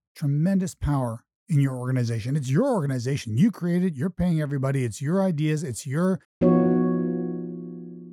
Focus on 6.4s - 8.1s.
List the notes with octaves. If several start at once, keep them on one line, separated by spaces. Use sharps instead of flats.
F3 B3 D#4 F4 F#4 C#5